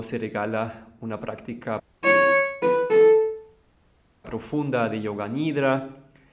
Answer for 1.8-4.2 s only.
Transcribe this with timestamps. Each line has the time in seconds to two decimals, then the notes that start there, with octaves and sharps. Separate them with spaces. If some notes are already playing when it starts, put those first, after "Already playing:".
2.04 C#5
2.62 B4
2.90 A4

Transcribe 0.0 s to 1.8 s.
se regala una práctica